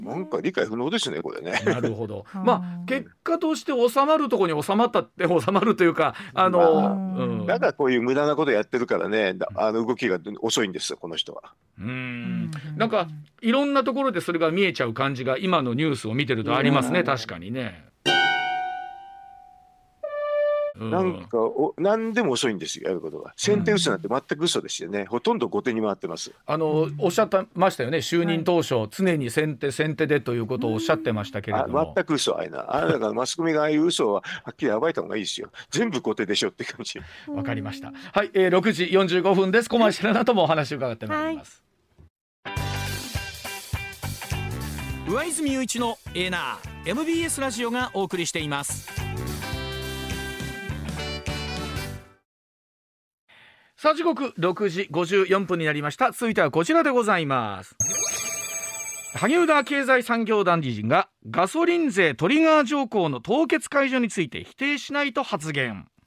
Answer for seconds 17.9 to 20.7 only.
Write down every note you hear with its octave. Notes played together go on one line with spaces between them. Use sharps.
F#5 G5 A#5
D5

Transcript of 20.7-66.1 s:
うんなんかお、何でも遅いんですよ、やることが。先手嘘なんて全く嘘ですよね。ほとんど後手に回ってます。あのおっしゃってましたよね就任当初、常に先手先手でということをおっしゃってましたけれあども。全く嘘あれな。あれだからマスコミがああいう嘘ははっきり暴いた方がいいですよ。全部後手でしょって感じ。わかりました。はい、えー、6時45分です。コマーシャルなともお話を伺ってまいります。上泉雄一のエーナー MBS ラジオがお送りしています。さあ時刻6時54分になりました。続いてはこちらでございます。萩生田経済産業大臣がガソリン税トリガー条項の凍結解除について否定しないと発言。